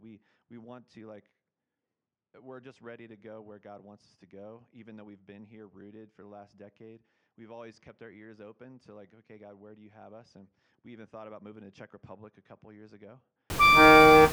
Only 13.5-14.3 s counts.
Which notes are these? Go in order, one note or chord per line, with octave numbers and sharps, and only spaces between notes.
D6
D#3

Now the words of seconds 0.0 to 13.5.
We, we want to, like, we're just ready to go where God wants us to go, even though we've been here rooted for the last decade. We've always kept our ears open to, like, okay, God, where do you have us? And we even thought about moving to the Czech Republic a couple years ago.